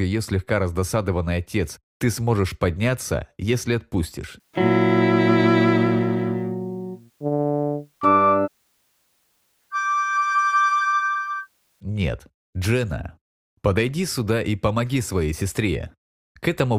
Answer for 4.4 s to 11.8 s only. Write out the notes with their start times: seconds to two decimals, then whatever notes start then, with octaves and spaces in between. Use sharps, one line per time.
4.57 A#2 F#3 E4
7.22 D3
8.03 G2 D4 E5 D6
9.72 D6 G6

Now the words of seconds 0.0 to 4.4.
ее слегка раздосадованный отец, ты сможешь подняться, если отпустишь.